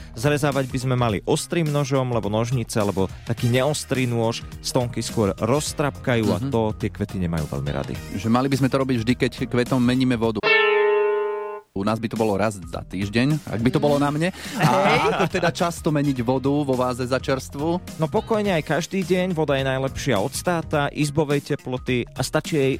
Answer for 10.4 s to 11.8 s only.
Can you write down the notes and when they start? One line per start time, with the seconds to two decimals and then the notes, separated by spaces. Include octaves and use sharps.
10.43 G#3 A4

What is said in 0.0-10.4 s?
Zrezávať by sme mali ostrým nožom, lebo nožnice, alebo taký neostrý nôž stonky skôr roztrapkajú a to tie kvety nemajú veľmi rady. Že mali by sme to robiť vždy, keď kvetom meníme vodu.